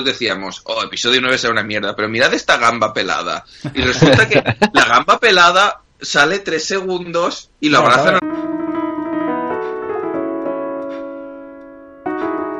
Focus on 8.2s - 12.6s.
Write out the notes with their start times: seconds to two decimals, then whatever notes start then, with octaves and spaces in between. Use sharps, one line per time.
8.22 D#4
8.30 E4
8.37 D#4
8.44 E4
8.52 D#4
8.59 E4
8.68 D#4
8.75 E4
8.82 D#4
8.90 E4
8.98 D#4
9.05 E4
9.13 D#4
9.20 E4
9.28 B3 D#4
9.50 F#4 A4
9.82 A4
9.89 G#4
9.95 F#4
10.03 E4 G#4
10.14 C#4 E4
10.45 C#4 E4
12.06 D#4 F#4
12.21 E4 G#4
12.38 E4 G#4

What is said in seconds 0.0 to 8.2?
decíamos, oh, episodio 9 será una mierda, pero mirad esta gamba pelada. Y resulta que la gamba pelada sale tres segundos y lo abrazan claro.